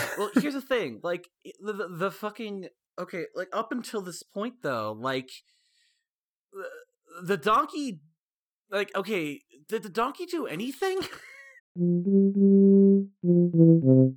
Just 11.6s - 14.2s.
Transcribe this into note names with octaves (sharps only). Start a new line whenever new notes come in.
F3
G3
G3
F3
E3
C3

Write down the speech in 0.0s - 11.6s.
well, here's the thing. Like the, the the fucking okay. Like up until this point, though, like the, the donkey. Like okay, did the donkey do anything?